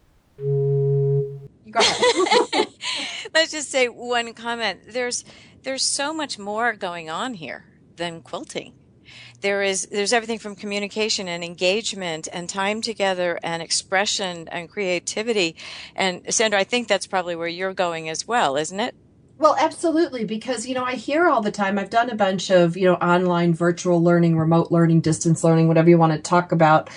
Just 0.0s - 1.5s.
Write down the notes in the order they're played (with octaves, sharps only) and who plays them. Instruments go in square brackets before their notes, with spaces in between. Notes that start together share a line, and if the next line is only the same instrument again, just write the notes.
[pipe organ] C#3